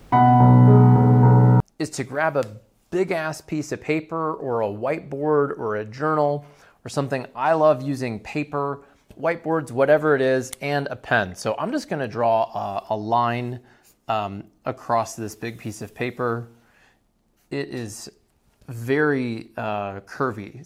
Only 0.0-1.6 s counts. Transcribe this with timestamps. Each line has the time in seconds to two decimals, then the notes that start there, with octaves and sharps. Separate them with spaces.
0.12 B2 F#5 B5
0.40 B1
0.67 G#3
0.95 B1
1.23 B1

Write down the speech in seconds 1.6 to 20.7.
is to grab a big ass piece of paper or a whiteboard or a journal or something. I love using paper, whiteboards, whatever it is, and a pen. So I'm just gonna draw a, a line um, across this big piece of paper. It is very uh, curvy.